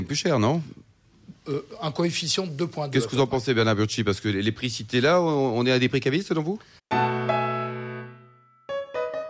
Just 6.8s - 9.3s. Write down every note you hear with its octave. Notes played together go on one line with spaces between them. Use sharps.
B2 A3 F#5 A5
E5 G#5
C#5
B4 D#5
D#5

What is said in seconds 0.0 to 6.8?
plus cher, non? Euh, un coefficient de 2,2. Qu'est-ce que vous en pensez, Bernard Burchi? Parce que les prix cités là, on est à des prix cavistes selon vous?